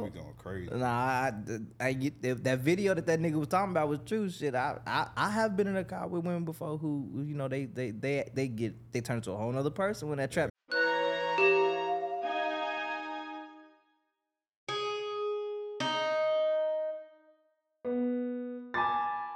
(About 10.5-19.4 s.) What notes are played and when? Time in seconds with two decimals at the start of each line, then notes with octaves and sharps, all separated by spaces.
10.72 E3 B4 C#5 A#5 F#6
11.38 G4 F5
12.24 D#4 G#5
14.69 G#4
15.80 D#4
17.85 B3
18.74 G#5 A5 B5 D6 A6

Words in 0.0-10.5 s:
They be going crazy. Nah, I, I get that video that that nigga was talking about was true. Shit, I, I I have been in a car with women before who you know they they they they get they turn into a whole nother person when that trap